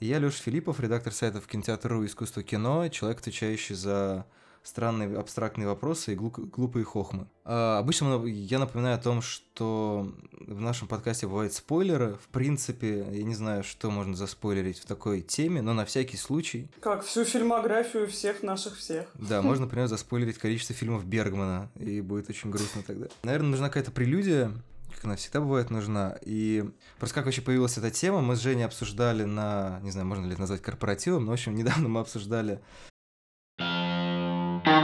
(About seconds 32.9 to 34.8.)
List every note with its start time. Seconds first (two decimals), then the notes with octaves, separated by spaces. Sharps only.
33.60 F2 F5
34.67 D#3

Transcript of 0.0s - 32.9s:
И я Леша Филиппов, редактор сайтов Кинотеатр.ру «Искусство кино», человек, отвечающий за странные абстрактные вопросы и глупые хохмы. А, обычно я напоминаю о том, что в нашем подкасте бывают спойлеры. В принципе, я не знаю, что можно заспойлерить в такой теме, но на всякий случай. Как всю фильмографию всех наших всех. Да, можно, например, заспойлерить количество фильмов Бергмана, и будет очень грустно тогда. Наверное, нужна какая-то прелюдия, как она всегда бывает нужна. И просто как вообще появилась эта тема, мы с Женей обсуждали на, не знаю, можно ли это назвать корпоративом, но, в общем, недавно мы обсуждали